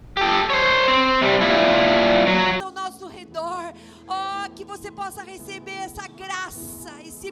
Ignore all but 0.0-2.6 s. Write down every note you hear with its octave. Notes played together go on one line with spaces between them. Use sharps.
G4 A4
C5 C#5
C4
C3 G3
A#2 E4
F#3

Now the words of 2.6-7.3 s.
ao nosso redor. Oh, que você possa receber essa graça, esse